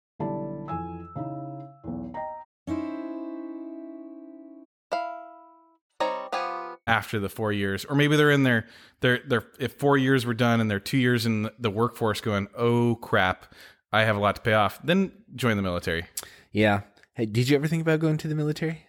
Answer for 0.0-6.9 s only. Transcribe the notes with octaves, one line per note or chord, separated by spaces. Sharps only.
B1 D3 G3 E4 D5 A5
F2 E3 G#5 E6
C#3 D#4 E4
B1 E2
D#5 G5 A#5
C#4 D#4 E4 C5
E4 F5
G3 C4 D#4 C#5 A#5
F3 B3 F4 G4 G#5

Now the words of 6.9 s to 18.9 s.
after the four years, or maybe they're in their their their if four years were done and they're two years in the workforce, going, oh crap, I have a lot to pay off, then join the military. Yeah. Hey, did you ever think about going to the military?